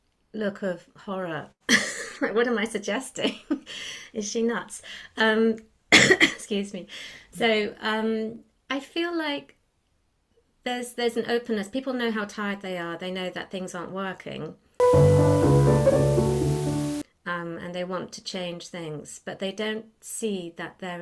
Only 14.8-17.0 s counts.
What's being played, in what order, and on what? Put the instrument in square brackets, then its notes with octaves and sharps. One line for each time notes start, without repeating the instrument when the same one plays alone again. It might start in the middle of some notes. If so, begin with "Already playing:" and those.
Already playing: [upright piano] B4
G1
D4
C#2
A3 D5
C#5
C#2 D5
A3 F#4
D2
D4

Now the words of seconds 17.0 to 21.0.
um, and they want to change things, but they don't see that there